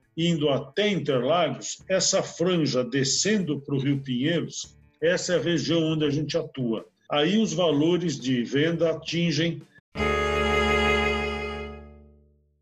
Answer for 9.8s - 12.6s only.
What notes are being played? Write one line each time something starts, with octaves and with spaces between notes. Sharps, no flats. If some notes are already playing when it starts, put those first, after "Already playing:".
D2 G#4